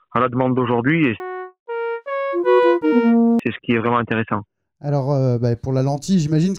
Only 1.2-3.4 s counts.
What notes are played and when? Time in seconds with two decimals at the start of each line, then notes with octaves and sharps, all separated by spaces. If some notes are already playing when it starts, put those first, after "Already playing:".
Already playing: F#4
1.69 A#4
2.07 C#5
2.33 F4
2.45 F#4 B4
2.63 F4
2.83 D#4 A#4
2.93 B3
3.02 A#3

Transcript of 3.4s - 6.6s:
c'est ce qui est vraiment intéressant. Alors, euh, bah, pour la lentille, j'imagine